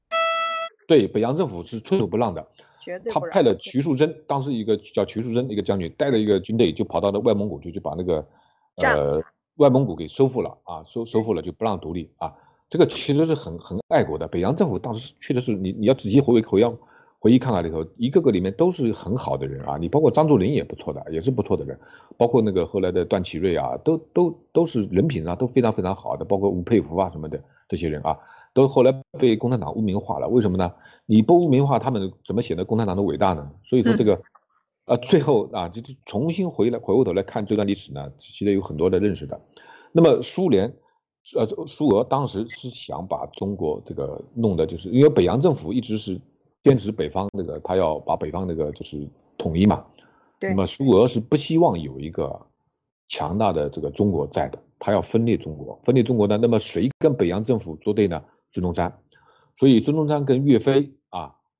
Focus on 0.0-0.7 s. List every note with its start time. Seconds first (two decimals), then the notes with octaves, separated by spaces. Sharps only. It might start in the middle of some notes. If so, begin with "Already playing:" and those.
0.12 E5